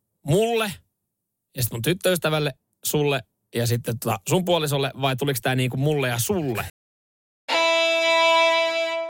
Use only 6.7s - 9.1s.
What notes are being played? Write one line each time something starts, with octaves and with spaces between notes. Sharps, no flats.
E4 B5